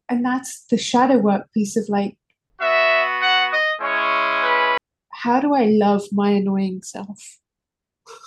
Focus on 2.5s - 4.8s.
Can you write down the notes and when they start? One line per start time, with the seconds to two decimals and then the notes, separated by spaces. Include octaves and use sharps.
2.60 B3 F#4 E5
3.21 F#5
3.51 D#5
3.81 G#3 C#4 E4 C#5
4.41 B4